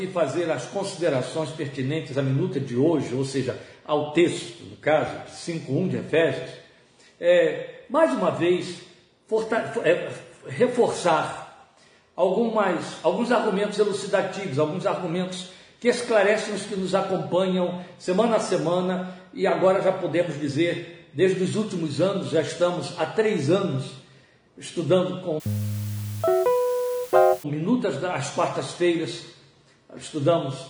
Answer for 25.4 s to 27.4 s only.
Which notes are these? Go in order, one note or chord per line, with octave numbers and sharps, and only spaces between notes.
G#2
F#4 E5
B4
F#4 C5 D#5 F5 G5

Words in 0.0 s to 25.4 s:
de fazer as considerações pertinentes à minuta de hoje, ou seja, ao texto, no caso, 5.1 de Efésios, é, mais uma vez, é, reforçar algumas, alguns argumentos elucidativos, alguns argumentos que esclarecem os que nos acompanham semana a semana e agora já podemos dizer, desde os últimos anos, já estamos há três anos estudando com